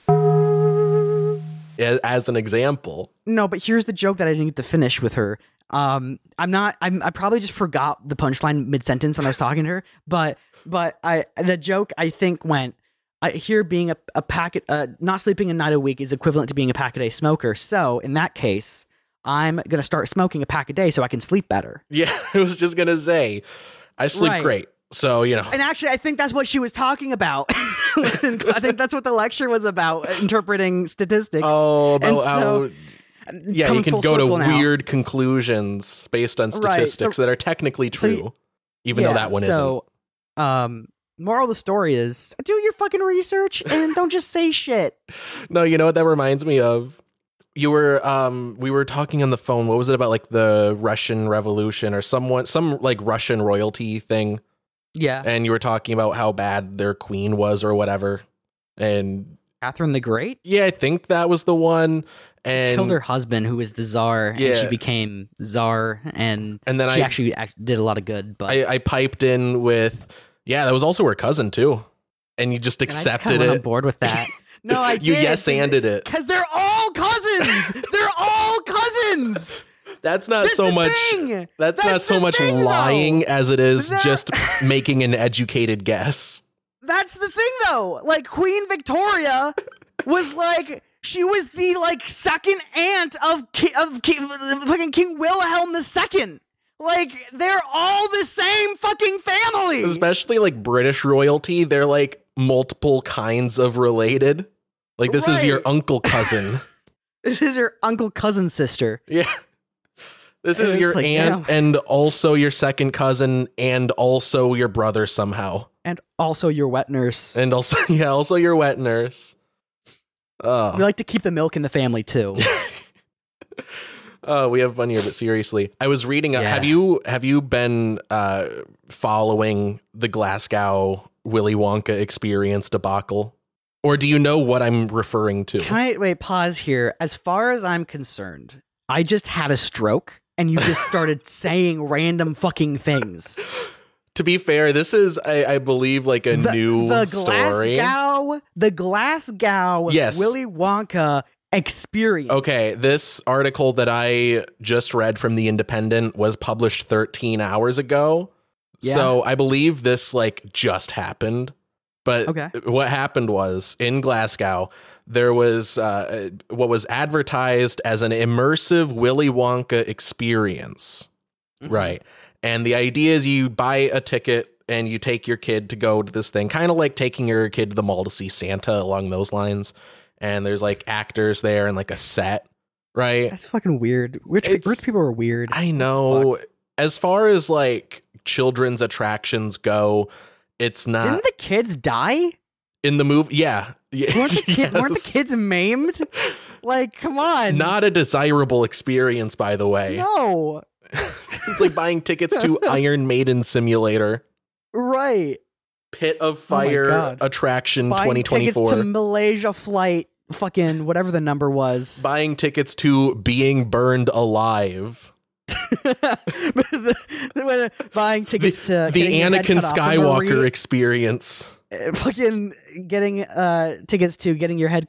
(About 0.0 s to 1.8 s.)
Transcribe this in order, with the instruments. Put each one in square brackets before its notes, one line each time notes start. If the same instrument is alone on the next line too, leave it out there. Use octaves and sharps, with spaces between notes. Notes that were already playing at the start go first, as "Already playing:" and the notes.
[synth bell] D#3 [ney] G#4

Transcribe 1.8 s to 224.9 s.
as, as an example. No, but here's the joke that I didn't get to finish with her. Um, I'm not. I'm. I probably just forgot the punchline mid sentence when I was talking to her. But but I the joke I think went. I hear being a, a packet, uh, not sleeping a night a week is equivalent to being a pack a day smoker. So in that case, I'm gonna start smoking a pack a day so I can sleep better. Yeah, I was just gonna say, I sleep Right. great, so you know. And actually, I think that's what she was talking about. I think that's what the lecture was about, interpreting statistics. Oh, about so- how yeah, you can go to now. weird conclusions based on Right, so- statistics that are technically true, y- even though that one isn't. so, Um, moral of the story is do your fucking research and don't just say shit. No, you know what that reminds me of? You were um we were talking on the phone. What was it about like the Russian Revolution or someone some like Russian royalty thing Yeah, and you were talking about how bad their queen was or whatever. And Catherine the Great yeah, I think that was the one and killed her husband, who was the czar, and she became czar, and and then she I, actually did a lot of good. But I I piped in with yeah, that was also her cousin too. And you just and I just accepted went on it. board with that. No, I you yes anded it. because they're all cousins. They're all cousins. That's not That's so much thing. that's, not so much thing, lying though. as it is That- just making an educated guess. That's the thing, though. Like Queen Victoria was like, She was the like second aunt of Ki- of Ki- fucking King Wilhelm II. Like they're all the same fucking family. Especially like British royalty, they're like multiple kinds of related. Like this is your uncle cousin. This is your uncle cousin sister. yeah. This is your like, aunt and also your second cousin and also your brother somehow. And also your wet nurse. And also yeah, also your wet nurse. we Oh, like to keep the milk in the family too. oh, we have fun here, but seriously. I was reading uh, Yeah. have you have you been uh following the Glasgow Willy Wonka experience debacle? Or do you know what I'm referring to? Can I wait, pause here? As far as I'm concerned, I just had a stroke and you just started saying random fucking things. to be fair, this is I, I believe like a The, new the story. Glasgow, the Glasgow Yes. Willy Wonka experience. Okay, this article that I just read from the Independent was published 13 hours ago. Yeah. So I believe this like just happened. But Okay. what happened was in Glasgow, there was uh, what was advertised as an immersive Willy Wonka experience. Mm-hmm. Right. And the idea is you buy a ticket and you take your kid to go to this thing, kind of like taking your kid to the mall to see Santa along those lines. And there's like actors there and like a set, right? That's fucking weird. Rich, It's- rich people are weird. I know. As far as like children's attractions go, it's not Didn't the kids die? in the movie. Yeah. yeah Weren't the, kid, weren't the kids maimed? Like, come on. Not a desirable experience, by the way. no. It's like buying tickets to Iron Maiden Simulator, Right. Pit of Oh Fire God. attraction Buying tickets 2024. to Malaysia flight, fucking whatever the number was. buying tickets to being burned alive. the, the- buying tickets to the your head Anakin the Skywalker Marie- experience. uh, fucking getting uh tickets to getting your head